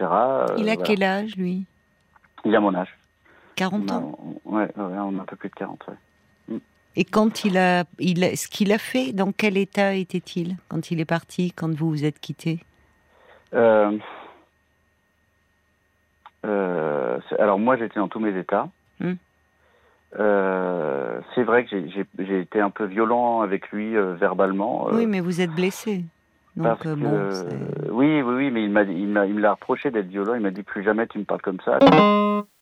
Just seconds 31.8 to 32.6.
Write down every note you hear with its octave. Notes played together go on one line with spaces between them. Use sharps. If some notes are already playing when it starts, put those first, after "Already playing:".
C#4
E3
D#3
G#3